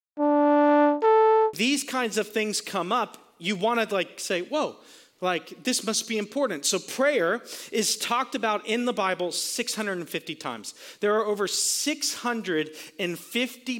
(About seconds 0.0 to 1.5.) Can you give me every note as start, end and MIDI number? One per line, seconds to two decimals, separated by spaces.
0.19 0.97 62
1.03 1.46 69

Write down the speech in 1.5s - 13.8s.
these kinds of things come up, you want to like say, whoa, like this must be important. So prayer is talked about in the Bible 650 times. There are over 650